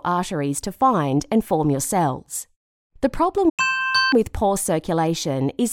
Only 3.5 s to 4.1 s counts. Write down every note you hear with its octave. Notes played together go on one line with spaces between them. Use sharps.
C6 G6 E7
C6 G6